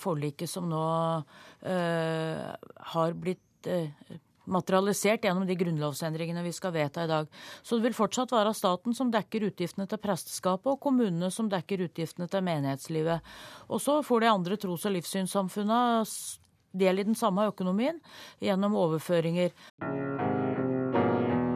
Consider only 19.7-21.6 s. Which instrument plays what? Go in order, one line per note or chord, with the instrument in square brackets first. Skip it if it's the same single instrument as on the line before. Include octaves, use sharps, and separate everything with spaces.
[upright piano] A#1 [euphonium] C#3
[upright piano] G#2 D#3 G#3 [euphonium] C3
[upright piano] A#1 [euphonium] C3
[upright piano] G#2 F3 A#3 C#4 [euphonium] B2
[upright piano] E2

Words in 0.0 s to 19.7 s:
forliket som nå uh, har blitt uh, materialisert gjennom de grunnlovsendringene vi skal vedta i dag. Så det vil fortsatt være staten som dekker utgiftene til presteskapet, og kommunene som dekker utgiftene til menighetslivet. Og så får de andre tros- og livssynssamfunnene del i den samme økonomien gjennom overføringer.